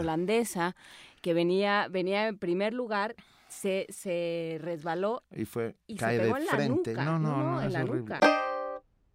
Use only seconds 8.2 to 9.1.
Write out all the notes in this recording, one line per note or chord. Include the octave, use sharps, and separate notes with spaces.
D4 G4 C5 D#5